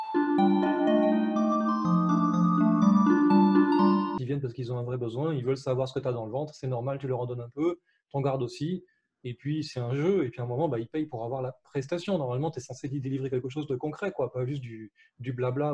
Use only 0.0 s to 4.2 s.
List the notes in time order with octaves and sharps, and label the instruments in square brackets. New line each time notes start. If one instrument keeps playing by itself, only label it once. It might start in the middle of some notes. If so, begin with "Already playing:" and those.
Already playing: [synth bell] A5
D4 F4
G3 G5
D4 F4 D#5
A3 D#5
G5
D#4
A3 D6
D6
D#4
C6
F3 D#6
A3 D4 D6
F3 D#6
A3 D4
G3 D6
D4 F4
G3 A5
D4 F4
A#5
G3 C6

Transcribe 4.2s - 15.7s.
Ils viennent parce qu'ils ont un vrai besoin. Ils veulent savoir ce que tu as dans le ventre. C'est normal, tu leur en donnes un peu. T'en gardes aussi. Et puis, c'est un jeu, et puis à un moment, bah, ils payent pour avoir la prestation. Normalement, tu es censé délivrer quelque chose de concret, quoi, pas juste du, du blabla